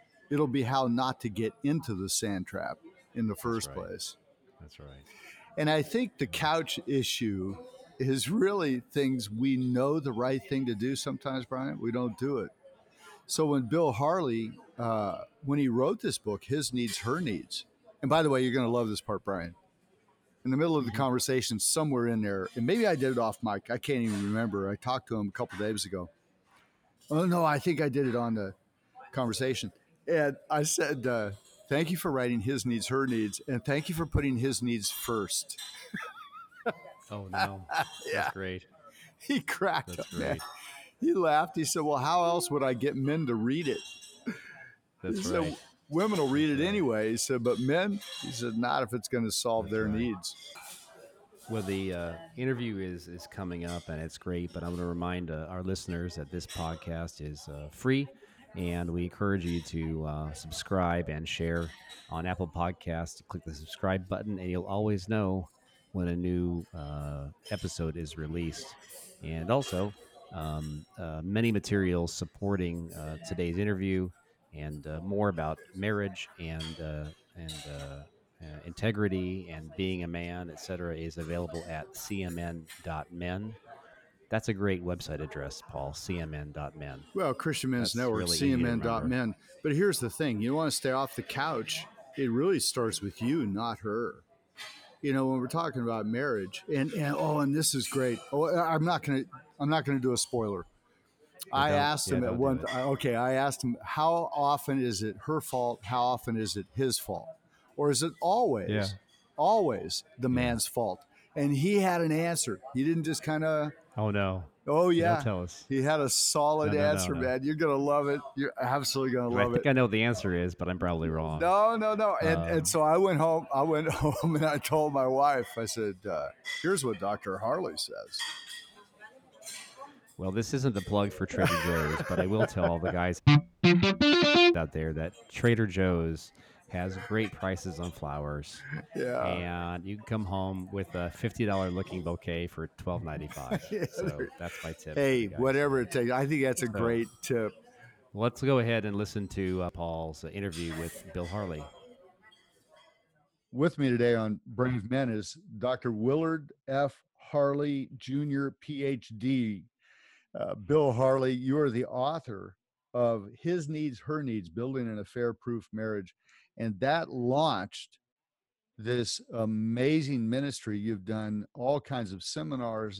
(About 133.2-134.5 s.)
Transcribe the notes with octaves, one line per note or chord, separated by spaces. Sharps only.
D3
F3
G3
D4
F4
D4
F4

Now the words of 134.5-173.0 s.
out there that Trader Joe's has great prices on flowers, Yeah. and you can come home with a fifty dollar looking bouquet for $12.95. so that's my tip. for Hey, whatever it takes. I think that's a great tip. Let's go ahead and listen to uh, Paul's uh, interview with Bill Harley. With me today on Brave Men is Dr. Willard F. Harley Jr., PhD. Uh, Bill Harley, you are the author of His Needs, Her Needs Building an Affair Proof Marriage. And that launched this amazing ministry. You've done all kinds of seminars.